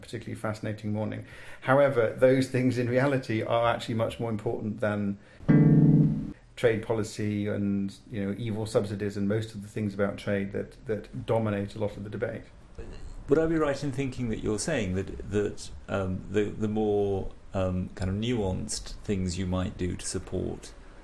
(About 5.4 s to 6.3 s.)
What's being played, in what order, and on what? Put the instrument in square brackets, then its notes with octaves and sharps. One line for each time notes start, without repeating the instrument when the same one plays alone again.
[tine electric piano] D3 E3 G#3 A#3 C4 D4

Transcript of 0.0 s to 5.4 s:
particularly fascinating morning. However, those things in reality are actually much more important than